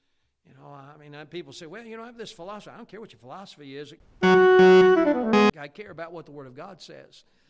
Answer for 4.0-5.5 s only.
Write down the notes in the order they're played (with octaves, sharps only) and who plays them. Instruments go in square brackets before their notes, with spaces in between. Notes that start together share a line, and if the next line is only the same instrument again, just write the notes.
[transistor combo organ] F#3 [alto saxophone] F#4
[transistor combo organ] F#3
[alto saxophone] E4
D4
B3
A3
[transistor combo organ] G#3 [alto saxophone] B3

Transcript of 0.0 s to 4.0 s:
You know, I mean, people say, well, you know, I have this philosophy. I don't care what your philosophy is.